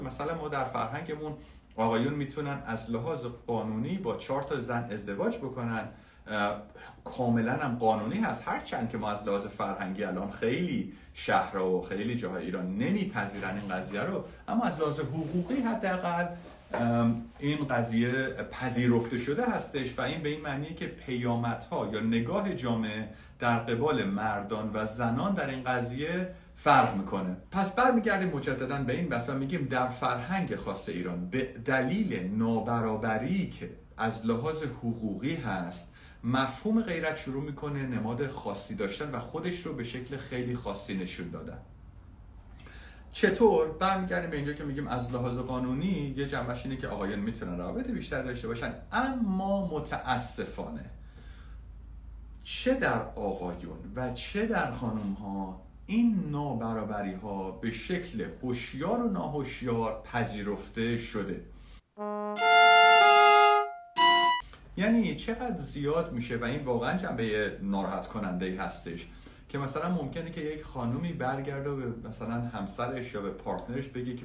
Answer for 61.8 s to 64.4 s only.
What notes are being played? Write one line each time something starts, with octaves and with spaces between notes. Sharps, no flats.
G#3
A4 F5
G#4
F4 B5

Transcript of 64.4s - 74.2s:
یعنی چقدر زیاد میشه و این واقعا جنبه ناراحت کننده ای هستش. که مثلا ممکنه که یک خانومی برگرده به مثلا همسرش یا به پارتنرش بگه که